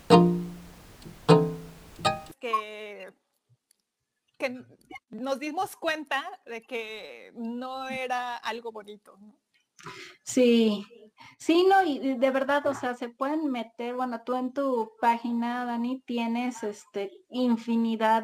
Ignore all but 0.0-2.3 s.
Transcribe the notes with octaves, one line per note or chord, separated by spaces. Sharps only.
A#1 A#3 D#4 F4
D3 E3 C4 D#4
D#5 G5 G#5